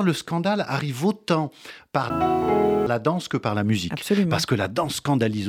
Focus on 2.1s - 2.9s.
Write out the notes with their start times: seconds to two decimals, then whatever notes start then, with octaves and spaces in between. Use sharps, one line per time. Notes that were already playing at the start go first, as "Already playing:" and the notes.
Already playing: E2 C#3 E3 E4 E5
2.21 F#4 F#5
2.42 A4
2.48 G#3 G#4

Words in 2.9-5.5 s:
la danse que par la musique. Parce que la danse scandalise